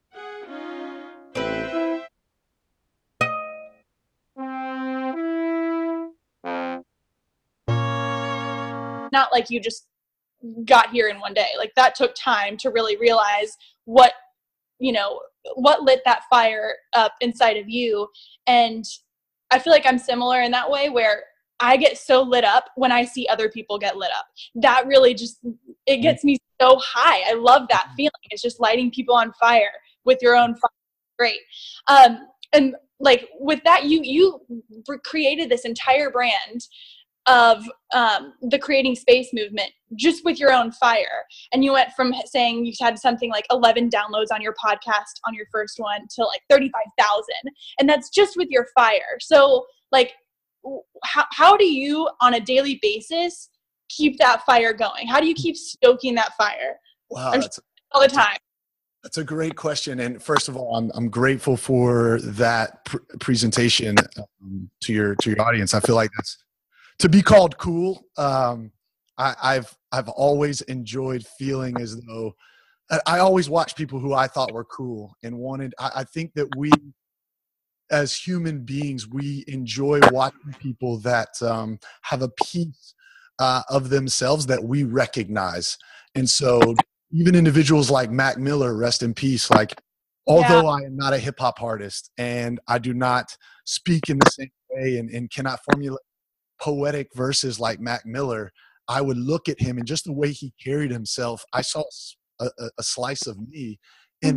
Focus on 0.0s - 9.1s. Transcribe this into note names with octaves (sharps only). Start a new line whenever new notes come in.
G#4 F#5
C#4 D#4 F4
A1 C4 B4 C5 E5 G5
E4
D#5
C4
E4
F2
A#2 A#3 C#4 C#5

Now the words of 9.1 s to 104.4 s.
not like you just got here in one day. Like, that took time to really realize what you know what lit that fire up inside of you and i feel like i'm similar in that way where I get so lit up when I see other people get lit up. That really just it gets me so high. I love that feeling. It's just lighting people on fire with your own fire. Great. Um, and like with that, you you created this entire brand of um, the creating space movement just with your own fire and you went from saying you had something like 11 downloads on your podcast on your first one to like 35,000 and that's just with your fire so like how, how do you on a daily basis keep that fire going? How do you keep stoking that fire? Wow that's, all the time. That's a great question and first of all i'm, I'm grateful for that pr- presentation um, to your to your audience. I feel like that's to be called cool um, I, i've i've always enjoyed feeling as though I, I always watched people who I thought were cool and wanted. I, I think that we, as human beings, we enjoy watching people that um, have a piece uh, of themselves that we recognize. And so, even individuals like Mac Miller, rest in peace, like although yeah. I am not a hip hop artist and I do not speak in the same way and, and cannot formulate poetic verses like Mac Miller, I would look at him and just the way he carried himself, I saw a, a, a slice of me in